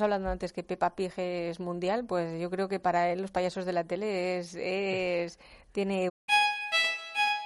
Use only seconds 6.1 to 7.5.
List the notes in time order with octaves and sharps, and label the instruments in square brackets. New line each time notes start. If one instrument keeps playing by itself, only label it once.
[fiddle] G#5
E5
G#5